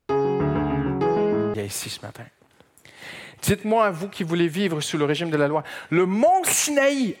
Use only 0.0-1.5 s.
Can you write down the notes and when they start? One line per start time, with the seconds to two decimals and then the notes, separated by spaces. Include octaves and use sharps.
0.09 C#3 G#4
0.25 F#3
0.40 D2
0.55 D2
0.70 C#3
0.86 F#3
1.01 E3 G#4
1.16 G#3
1.32 A2